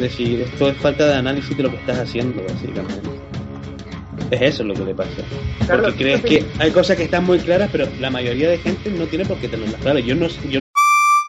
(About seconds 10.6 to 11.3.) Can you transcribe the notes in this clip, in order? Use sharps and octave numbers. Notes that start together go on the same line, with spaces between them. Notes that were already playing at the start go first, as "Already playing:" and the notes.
D6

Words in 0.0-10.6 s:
decir, esto es falta de análisis de lo que estás haciendo, básicamente. Es eso lo que le pasa. Carlos, Porque crees ¿qué que hay cosas que están muy claras, pero la mayoría de gente no tiene por qué tenerlas claras. Yo no, yo